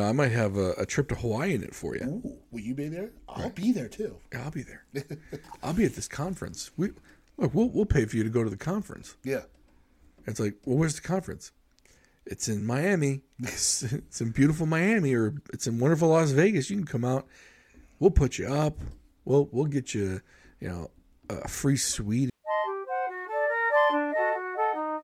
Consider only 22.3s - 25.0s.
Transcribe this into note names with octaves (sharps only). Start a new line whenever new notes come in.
D#5 A5 C6
G4
C5 F#5
F#4
A4 D5
A#4
D5 A5 C6
D4
F#4 A4 D#5
F#4
A4 D#5 F#5
D#4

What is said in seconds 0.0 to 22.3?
I might have a, a trip to Hawaii in it for you. Ooh, will you be there? I'll be there too. Yeah, I'll be there. I'll be at this conference. We look, we'll we'll pay for you to go to the conference. Yeah. It's like, well, where's the conference? It's in Miami. It's, it's in beautiful Miami, or it's in wonderful Las Vegas. You can come out. We'll put you up. We'll we'll get you, you know, a free suite